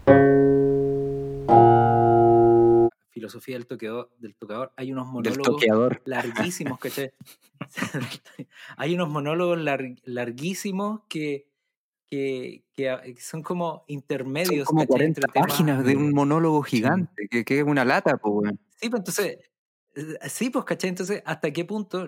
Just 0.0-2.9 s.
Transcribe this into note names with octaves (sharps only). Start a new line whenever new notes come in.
C#3
A#2 F5 F#5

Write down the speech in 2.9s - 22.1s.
filosofía del tocador, del tocador hay unos monólogos larguísimos, ¿cachai? Hay unos monólogos lar- larguísimos que, que, que a- que son como Son intermedios, como ¿cachai? 40 Entre temas- páginas de un monólogo gigante, que, que es una lata, pues. Sí, pues entonces, sí, pues, ¿cachai? Entonces, ¿hasta qué punto?